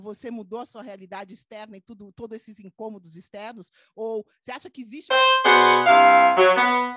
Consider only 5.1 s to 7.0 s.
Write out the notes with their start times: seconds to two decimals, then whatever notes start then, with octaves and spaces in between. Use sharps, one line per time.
5.11 C5
5.45 B2 B3 G#4 C5 D5 F#5
5.86 G2 C3 E4 F5
6.37 F#3
6.56 B3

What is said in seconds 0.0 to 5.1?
você mudou a sua realidade externa e tudo, todos esses incômodos externos? Ou você acha que existe